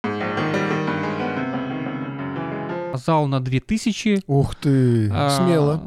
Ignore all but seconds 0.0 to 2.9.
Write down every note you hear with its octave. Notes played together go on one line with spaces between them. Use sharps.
G#2
A#1
D#3
G3
D#3
G2
G#3
B3
C3
C#2
D#3
C#2
C#3
F#2
E3
G#3
F3